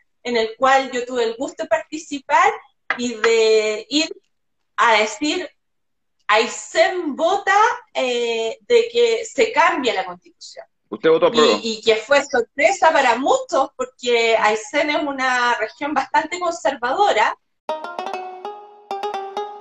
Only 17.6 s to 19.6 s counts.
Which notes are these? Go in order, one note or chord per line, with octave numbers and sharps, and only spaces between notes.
D#4
F4
F#4
G4
F#4
G#4
G4
G#4
G4
G#4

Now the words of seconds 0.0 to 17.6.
en el cual yo tuve el gusto de participar y de ir a decir, Aysén vota eh, de que se cambie la constitución. ¿Usted votó? Y, y que fue sorpresa para muchos porque Aysén es una región bastante conservadora